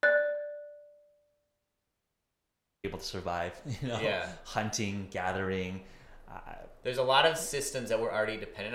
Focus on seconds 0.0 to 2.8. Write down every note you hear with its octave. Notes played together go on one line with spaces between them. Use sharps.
D5 F#6 A6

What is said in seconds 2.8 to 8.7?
able to survive, you know, Yeah. hunting, gathering. Uh, There's a lot of systems that we're already dependent